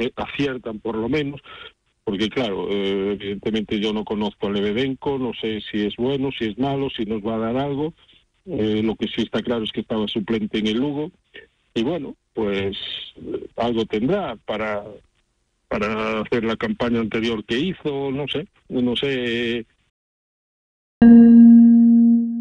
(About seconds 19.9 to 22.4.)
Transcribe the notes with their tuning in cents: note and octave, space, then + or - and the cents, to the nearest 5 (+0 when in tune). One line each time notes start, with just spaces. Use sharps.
A#3 +0